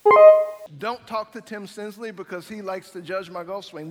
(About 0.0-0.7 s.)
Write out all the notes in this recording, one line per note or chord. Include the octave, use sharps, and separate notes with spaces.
G#4
C6
D#5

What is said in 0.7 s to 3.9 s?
Don't talk to Tim Sinsley because he likes to judge my golf swing.